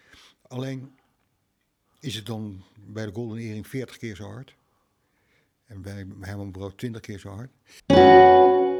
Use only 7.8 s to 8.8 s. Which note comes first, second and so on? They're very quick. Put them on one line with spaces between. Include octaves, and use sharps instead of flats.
C#4 B4 F#4